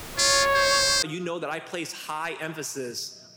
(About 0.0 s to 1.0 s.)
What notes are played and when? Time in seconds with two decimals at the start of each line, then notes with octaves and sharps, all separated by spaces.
0.18 F4 C#5
0.55 C5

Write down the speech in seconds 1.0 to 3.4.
you know that I place high emphasis